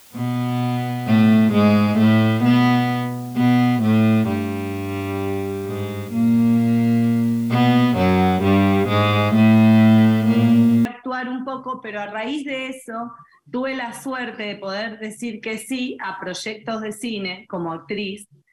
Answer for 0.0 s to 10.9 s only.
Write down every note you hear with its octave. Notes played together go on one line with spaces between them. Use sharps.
B2 B3
A2 A3
G#2 G#3
A2 A3
B2 B3
B2 B3
A2 A3
G2 G3
G#2 G#3
A#2 A#3
B2 B3
F#2 F#3
G2 G3
G#2 G#3
A2 A3
A#2 A#3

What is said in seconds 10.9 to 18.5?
actuar un poco, pero a raíz de eso tuve la suerte de poder decir que sí a proyectos de cine como actriz,